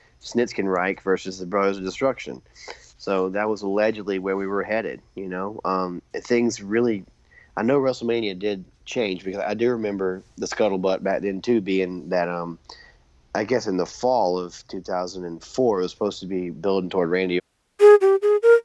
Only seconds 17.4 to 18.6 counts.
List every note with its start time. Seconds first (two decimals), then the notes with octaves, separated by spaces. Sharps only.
17.81 G#4
18.01 G4
18.22 G#4
18.43 A#4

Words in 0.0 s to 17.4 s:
Snitskenreich versus the Brothers of Destruction. So that was allegedly where we were headed. You know, um, things really. I know WrestleMania did change because I do remember the scuttlebutt back then too, being that um, I guess in the fall of 2004 it was supposed to be building toward Randy